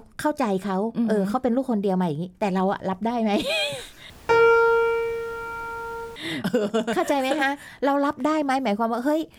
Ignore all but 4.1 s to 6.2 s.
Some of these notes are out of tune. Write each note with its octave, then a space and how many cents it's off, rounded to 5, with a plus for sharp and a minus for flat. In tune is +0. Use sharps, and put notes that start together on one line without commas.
A#4 -20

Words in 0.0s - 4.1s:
เข้าใจเขาอือฮึเออเขาเป็นลูกคนเดียวมาอย่างนี้ แต่เราอะรับได้ไหม